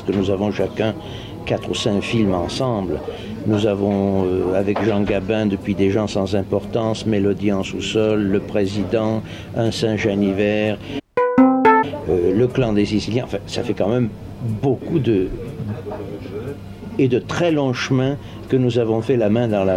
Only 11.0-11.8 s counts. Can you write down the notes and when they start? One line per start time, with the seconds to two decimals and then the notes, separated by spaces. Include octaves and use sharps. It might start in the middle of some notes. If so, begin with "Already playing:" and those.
11.17 B4
11.38 C4
11.65 A4